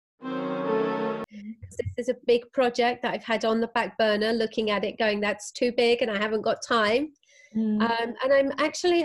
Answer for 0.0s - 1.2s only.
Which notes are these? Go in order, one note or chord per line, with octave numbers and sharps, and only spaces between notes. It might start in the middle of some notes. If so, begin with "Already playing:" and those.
D#3 F#3 C4 C#4 C5
A3 A4